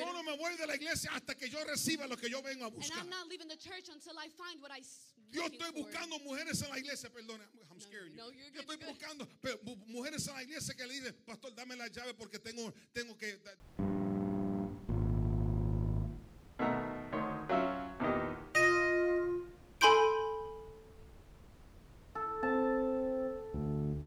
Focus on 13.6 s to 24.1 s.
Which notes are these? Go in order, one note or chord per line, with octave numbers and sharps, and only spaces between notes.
A#1 G2
G#1 A#2
B2 D#3 A3 E5 F#5 A#5
D2 D#3 C#5 C6
F#3 C#4 F4 E5
E2 A#2 D#3 B3 G4 D#5
F4 D#5
A4 G#5 B5 C6 G6 D7
A4
C4 A5
D2